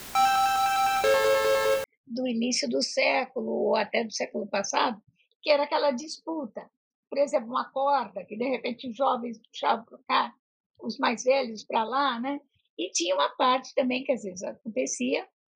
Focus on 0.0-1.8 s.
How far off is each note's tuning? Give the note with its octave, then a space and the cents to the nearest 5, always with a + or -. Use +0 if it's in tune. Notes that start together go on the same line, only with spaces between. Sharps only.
G5 +0 E6 +0
A4 +0 C#5 -45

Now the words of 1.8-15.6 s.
do início do século ou até do século passado, que era aquela disputa. Por exemplo, uma corda, que de repente os jovens puxavam para cá, os mais velhos para lá, né? E tinha uma parte também que às vezes acontecia,